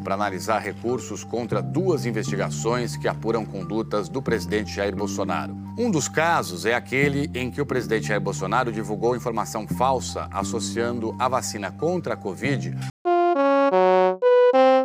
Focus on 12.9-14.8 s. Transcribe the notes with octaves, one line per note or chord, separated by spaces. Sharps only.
F4
C#4
F#3
B4
C4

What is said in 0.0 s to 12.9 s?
para analisar recursos contra duas investigações que apuram condutas do presidente Jair Bolsonaro. Um dos casos é aquele em que o presidente Jair Bolsonaro divulgou informação falsa associando a vacina contra a Covid